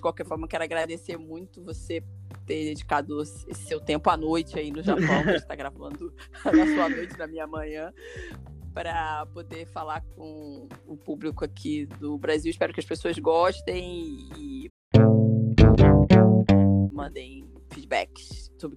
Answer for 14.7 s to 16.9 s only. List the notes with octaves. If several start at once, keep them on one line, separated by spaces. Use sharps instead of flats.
A2 C3
G#1 D#2 A2
C2 G2 D3
A2 F#3
G2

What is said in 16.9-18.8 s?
mandem feedbacks sobre